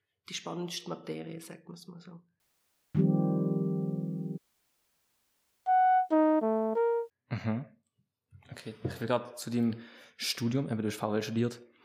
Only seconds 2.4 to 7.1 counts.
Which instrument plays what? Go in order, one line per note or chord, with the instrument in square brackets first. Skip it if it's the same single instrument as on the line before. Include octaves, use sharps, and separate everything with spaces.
[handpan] D#3 F3 G3 C4 G4
[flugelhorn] F#5
D#4
A3
A#4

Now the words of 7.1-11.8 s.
Mhm. Okay, ich will gerade zu deinem Studium, eben du hast VWL studiert,